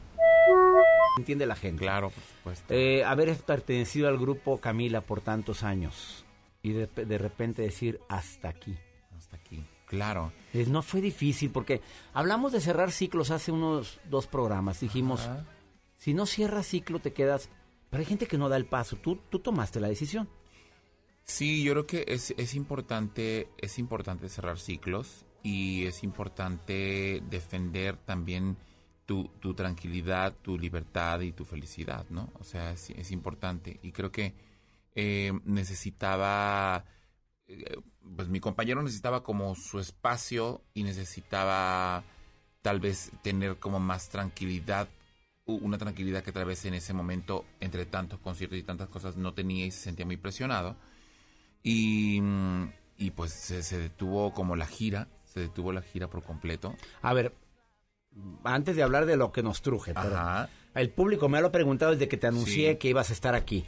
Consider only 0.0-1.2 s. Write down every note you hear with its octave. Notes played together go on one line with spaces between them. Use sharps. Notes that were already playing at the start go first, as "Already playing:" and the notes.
E5
F#4
E5
C6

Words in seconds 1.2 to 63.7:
entiende la gente. Claro, por supuesto. Eh, haber pertenecido al grupo Camila por tantos años y de, de repente decir hasta aquí. Hasta aquí. Claro. Es- no fue difícil porque hablamos de cerrar ciclos hace unos dos programas. Dijimos, Ajá. si no cierras ciclo te quedas. Pero hay gente que no da el paso. Tú, tú tomaste la decisión. Sí, yo creo que es, es importante, es importante cerrar ciclos y es importante defender también tu, tu tranquilidad, tu libertad y tu felicidad, ¿no? O sea, es, importante. Y creo que eh, necesitaba, eh, pues mi compañero necesitaba como su espacio y necesitaba tal vez tener como más tranquilidad, una tranquilidad que tal vez en ese momento, entre tantos conciertos y tantas cosas, no tenía y se sentía muy presionado. Y, y pues se detuvo como la gira, se detuvo la gira por completo. A ver, antes de hablar de lo que nos truje, pero el público me lo ha preguntado desde que te anuncié Sí. que ibas a estar aquí.